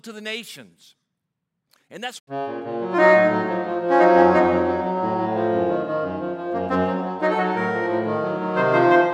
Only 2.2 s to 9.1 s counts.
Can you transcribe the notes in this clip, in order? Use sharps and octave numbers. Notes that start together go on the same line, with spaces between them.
C#3
A#2
A#2
F#3
F4
F#3 D#4
A2
F#3
F3
F3
F3
C#4
F#3 D#4
F2 C#4
F2 D#4
F#3
F#3
F#3
A2
A2
F3
F#2
D#3
D#3
F#2
F3
F3
F#2 A#3
F#2 C4
F#3 C4
F#3
F#3 D#4
A4
F#3 F#4
A2 A#4
F3
A2
D#3
F#3
D#3
C3 C5
F3 C5
C5